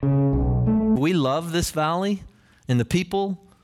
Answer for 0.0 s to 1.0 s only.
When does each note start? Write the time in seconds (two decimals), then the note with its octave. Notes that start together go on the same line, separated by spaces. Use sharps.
0.03 C#3
0.33 B1
0.67 A3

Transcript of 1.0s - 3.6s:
we love this valley and the people